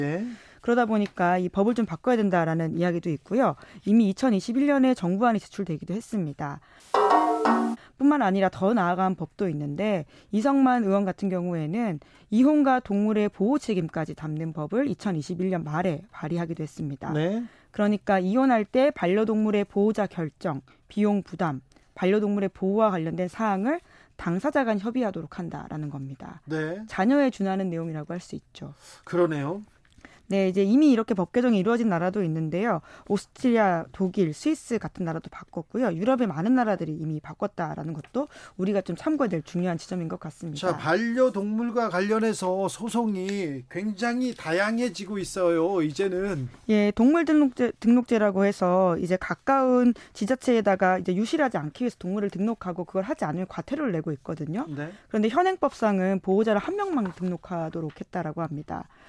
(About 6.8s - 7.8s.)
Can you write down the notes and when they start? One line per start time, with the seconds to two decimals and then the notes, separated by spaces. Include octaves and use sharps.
6.94 G3 C4 G#4
7.10 D#4 F#4 F5
7.28 A4
7.45 A#3 D4 F#4 G#4